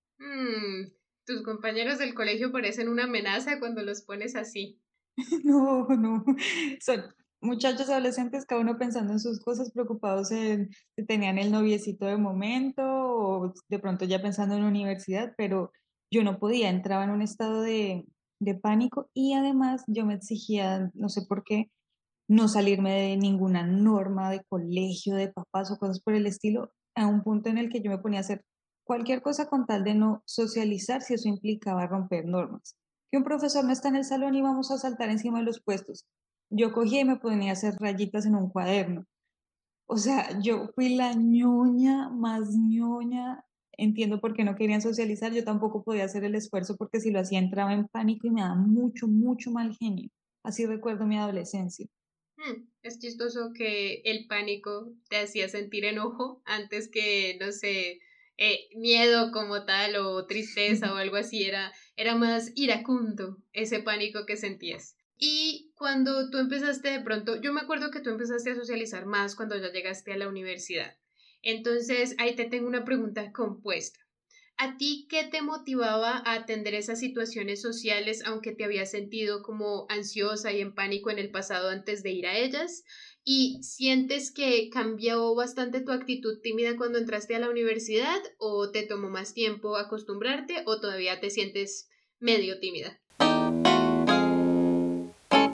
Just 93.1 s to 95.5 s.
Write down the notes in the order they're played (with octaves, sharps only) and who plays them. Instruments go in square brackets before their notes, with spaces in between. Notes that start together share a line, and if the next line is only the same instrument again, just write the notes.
[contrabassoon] E2 [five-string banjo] D#4 G4 A4
[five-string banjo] A3 F4 F#4
[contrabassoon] F2 [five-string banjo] G#3 G#4 F5
[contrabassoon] A1 [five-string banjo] G#3 C#4 A4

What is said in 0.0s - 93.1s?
Mm, tus compañeros del colegio parecen una amenaza cuando los pones así. no, no. Son muchachos adolescentes, cada uno pensando en sus cosas, preocupados en si tenían el noviecito de momento o de pronto ya pensando en la universidad, pero yo no podía, entraba en un estado de, de pánico y además yo me exigía, no sé por qué, no salirme de ninguna norma de colegio, de papás o cosas por el estilo, a un punto en el que yo me ponía a hacer cualquier cosa con tal de no socializar si eso implicaba romper normas. Que un profesor no está en el salón y vamos a saltar encima de los puestos. Yo cogía y me ponía a hacer rayitas en un cuaderno. O sea, yo fui la ñoña más ñoña. Entiendo por qué no querían socializar. Yo tampoco podía hacer el esfuerzo porque si lo hacía entraba en pánico y me daba mucho, mucho mal genio. Así recuerdo mi adolescencia. Hmm, es chistoso que el pánico te hacía sentir enojo antes que, no sé, eh, miedo como tal o tristeza o algo así, era, era más iracundo ese pánico que sentías. Y cuando tú empezaste de pronto, yo me acuerdo que tú empezaste a socializar más cuando ya llegaste a la universidad. Entonces, ahí te tengo una pregunta compuesta. ¿A ti qué te motivaba a atender esas situaciones sociales aunque te habías sentido como ansiosa y en pánico en el pasado antes de ir a ellas? ¿Y sientes que cambió bastante tu actitud tímida cuando entraste a la universidad o te tomó más tiempo acostumbrarte o todavía te sientes medio tímida?